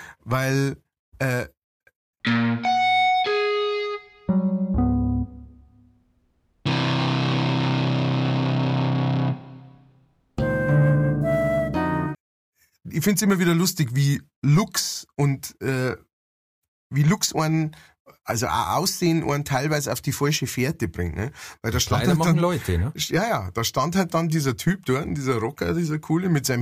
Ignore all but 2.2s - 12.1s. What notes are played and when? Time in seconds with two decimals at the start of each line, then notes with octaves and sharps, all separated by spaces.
2.27 A#2
2.65 F#5
3.27 G#4
4.29 F#3 G3
4.74 C#2 G#2 B3
6.66 C3 E3
10.38 C#2 A#2 D#3 C5
10.68 D3
11.23 E5
11.74 F2 D#4 F#4 D#5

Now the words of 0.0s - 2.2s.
weil äh,